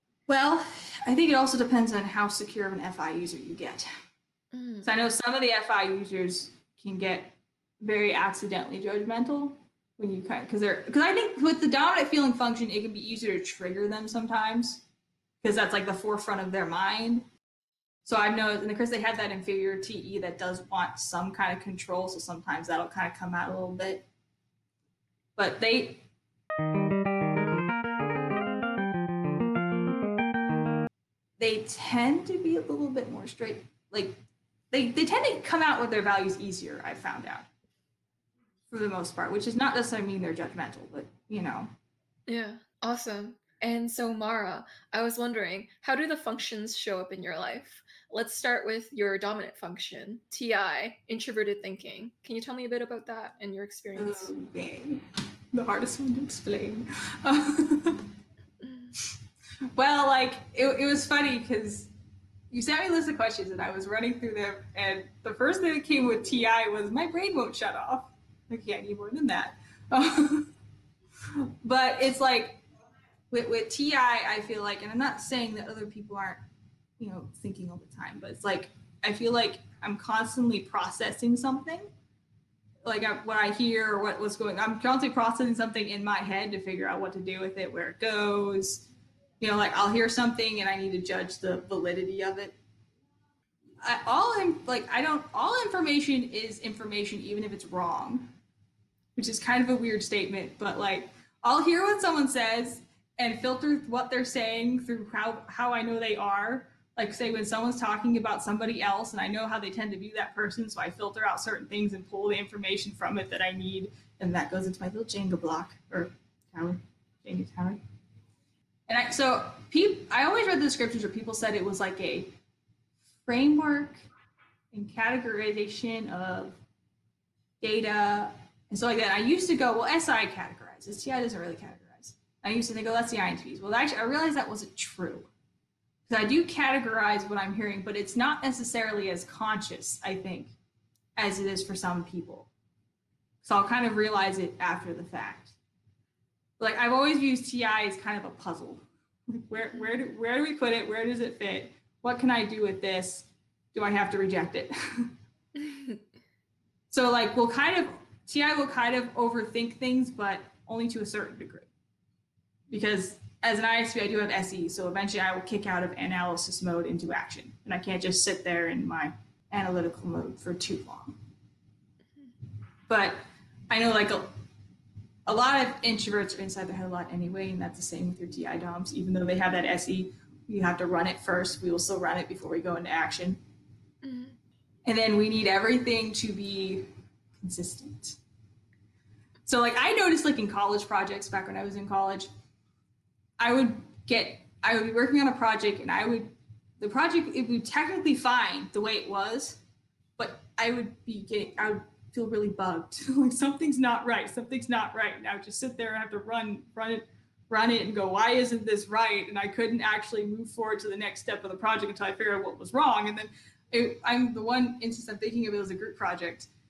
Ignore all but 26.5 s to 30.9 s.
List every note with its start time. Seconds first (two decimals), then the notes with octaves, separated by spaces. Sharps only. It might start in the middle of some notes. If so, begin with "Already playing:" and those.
Already playing: D#5
26.59 D#3
26.74 G3
26.91 G3
27.05 G3 G4
27.21 D#3
27.37 G#3 A#4
27.47 F3 A#4
27.58 C5
27.69 A#3 A#4
27.84 A#3 A#4
27.99 D3 G#4
28.10 A#4
28.15 C4 G#4
28.30 G#3 G4
28.37 D#5
28.41 F5
28.47 C4
28.62 A#3 F5
28.77 G3 G5
28.94 F3
29.08 F3
29.24 D3
29.40 A#3
29.55 F3 F5
29.72 A#3
29.87 C4
30.02 G#3
30.18 A#3 G5
30.34 A#3 G5
30.49 D#3
30.66 A#3